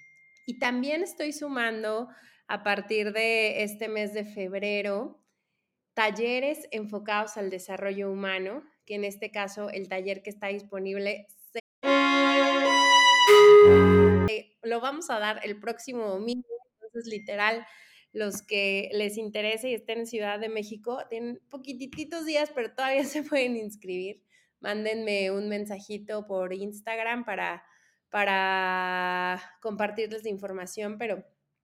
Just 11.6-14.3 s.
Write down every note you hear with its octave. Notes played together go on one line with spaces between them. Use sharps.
C#4 F4
B5
G#4
F#2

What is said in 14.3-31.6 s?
lo vamos a dar el próximo domingo, entonces literal, los que les interese y estén en Ciudad de México, tienen poquititos días, pero todavía se pueden inscribir. Mándenme un mensajito por Instagram para, para compartirles la información, pero